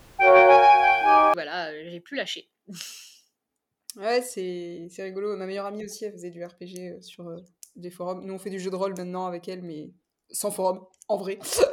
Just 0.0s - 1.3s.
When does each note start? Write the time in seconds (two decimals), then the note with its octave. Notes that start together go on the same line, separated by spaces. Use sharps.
0.19 F#4 A#4 C#5 F5 G5
0.33 G5
0.47 G#5
0.60 G#5
0.81 G5
1.02 D#4 G4 G#5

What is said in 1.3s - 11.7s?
voilà, j'ai plus lâché. ouais, c'est rigolo. Ma meilleure amie aussi, elle faisait du RPG euh, sur des forums. Nous, on fait du jeu de rôle maintenant avec elle, mais sans forum, en vrai.